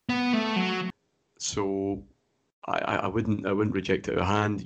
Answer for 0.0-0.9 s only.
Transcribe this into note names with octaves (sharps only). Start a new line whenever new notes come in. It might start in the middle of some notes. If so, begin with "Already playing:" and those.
B3
A3
F#3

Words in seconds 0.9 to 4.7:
so I, I wouldn't I wouldn't reject it out hand.